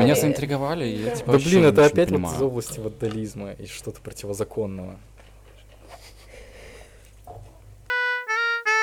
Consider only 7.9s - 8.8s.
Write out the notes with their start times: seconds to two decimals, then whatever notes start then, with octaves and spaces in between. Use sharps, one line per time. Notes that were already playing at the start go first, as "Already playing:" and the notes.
Already playing: B4
8.28 A4
8.37 A#4
8.66 A4